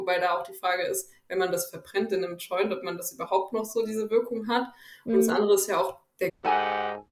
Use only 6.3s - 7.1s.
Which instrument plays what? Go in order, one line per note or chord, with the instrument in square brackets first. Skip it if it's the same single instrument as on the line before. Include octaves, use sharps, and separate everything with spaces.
[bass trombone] G#2 [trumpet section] D#4 G4 F#5 [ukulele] A4 G#5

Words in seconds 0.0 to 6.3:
Wobei da auch die Frage ist, wenn man das verbrennt in einem Joint, ob man das überhaupt noch so diese Wirkung hat. Und mhm. das andere ist ja auch der